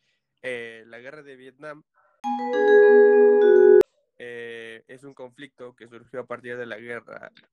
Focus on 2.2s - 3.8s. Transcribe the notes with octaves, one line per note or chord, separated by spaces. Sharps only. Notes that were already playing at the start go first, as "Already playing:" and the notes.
B3 G#5
B4
D4 G#4
G#4
B3
B3
F4 F#4
G#4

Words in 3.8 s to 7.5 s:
es un conflicto que surgió a partir de la guerra